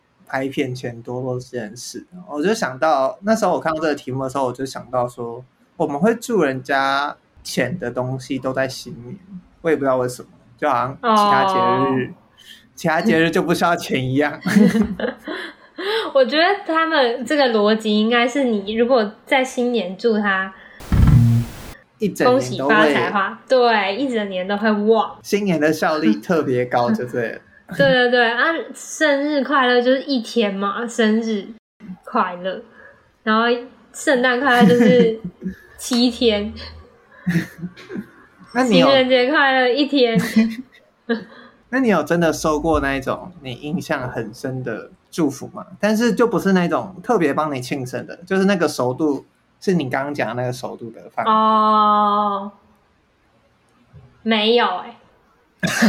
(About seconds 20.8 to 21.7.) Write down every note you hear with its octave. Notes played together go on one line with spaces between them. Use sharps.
F#2
B2
A#2
D#3
A#2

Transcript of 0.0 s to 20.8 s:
拍片钱多多这件事，我就想到那时候我看到这个题目的时候，我就想到说，我们会祝人家钱的东西都在新年，我也不知道为什么，就好像其他节日，oh. 其他节日就不需要钱一样。我觉得他们这个逻辑应该是，你如果在新年祝他